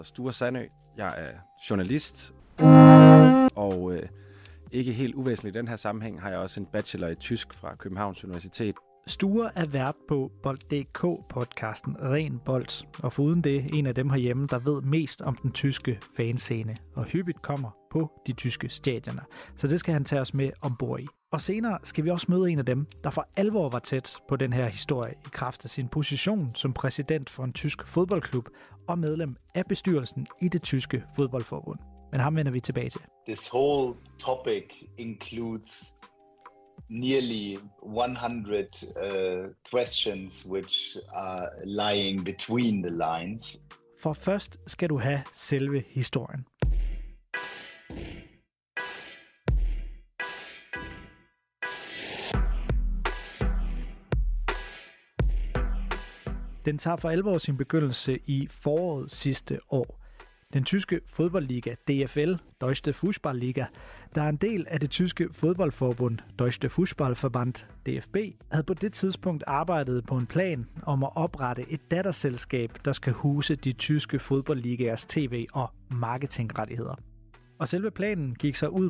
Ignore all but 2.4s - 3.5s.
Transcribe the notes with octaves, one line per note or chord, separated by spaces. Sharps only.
D#3 C4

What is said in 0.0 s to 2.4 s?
Sture Sandø. Jeg er journalist,